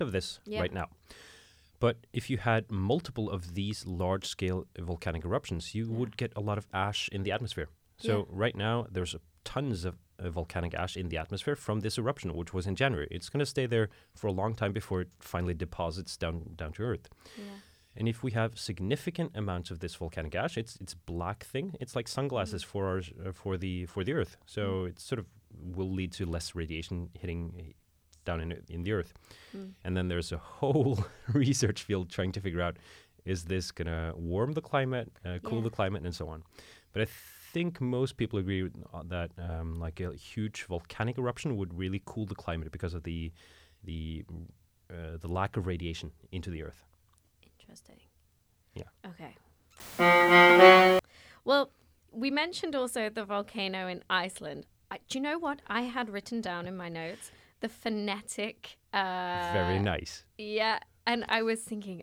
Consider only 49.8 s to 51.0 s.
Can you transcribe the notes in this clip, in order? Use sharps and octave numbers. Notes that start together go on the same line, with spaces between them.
F3
F3
F#3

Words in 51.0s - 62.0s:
Well, we mentioned also the volcano in Iceland. I, do you know what I had written down in my notes? The phonetic. Uh, Very nice. Yeah. And I was thinking,